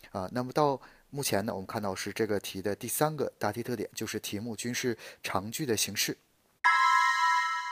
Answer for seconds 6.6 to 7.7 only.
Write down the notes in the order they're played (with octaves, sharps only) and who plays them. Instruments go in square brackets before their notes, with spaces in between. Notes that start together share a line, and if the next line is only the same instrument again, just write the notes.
[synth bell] B5 C6 E6 G#6 A#6 C7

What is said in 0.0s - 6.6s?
啊，那么到目前呢，我们看到是这个题的第三个答题特点，就是题目均是长句的形式。